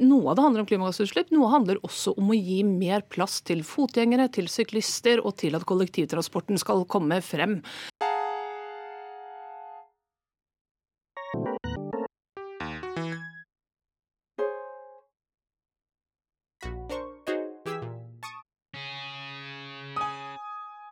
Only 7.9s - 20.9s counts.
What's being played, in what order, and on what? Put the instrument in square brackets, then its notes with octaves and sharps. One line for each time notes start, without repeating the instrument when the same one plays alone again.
[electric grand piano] G#4 F5 F#5 A5 A#5
[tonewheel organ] C#5 A#5
A#2 D3 E3 F#3 A3 C4
A3 B3 C#4 G4 A#4 B4
D#2 A2 B3 A#5 F#6
D3 G3
A3 A#3 C4 C#4 A4 A#4
[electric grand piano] G4
D#2
F#4
E3
G#6
[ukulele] G#4 C5 C#5
[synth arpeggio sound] A#1 F#4 B5
D4 A#4 C5 C#6
D#4 F#4 G#4 C5 C#5 D#5
E3 G4 G#4 E6 G#6 B6
A#2
A5 C#6 D#6 D7 E7
[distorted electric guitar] C#4 G#4
[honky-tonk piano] G#5 D#6